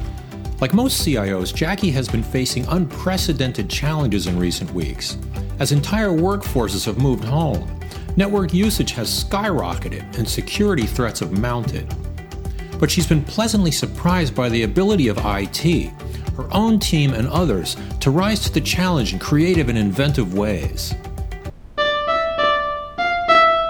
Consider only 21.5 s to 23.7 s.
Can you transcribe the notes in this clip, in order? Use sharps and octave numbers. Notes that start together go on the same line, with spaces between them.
D5
E5
D5
F5
E5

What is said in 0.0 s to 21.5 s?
Like most CIOs, Jackie has been facing unprecedented challenges in recent weeks. As entire workforces have moved home, network usage has skyrocketed and security threats have mounted. But she's been pleasantly surprised by the ability of IT, her own team, and others to rise to the challenge in creative and inventive ways.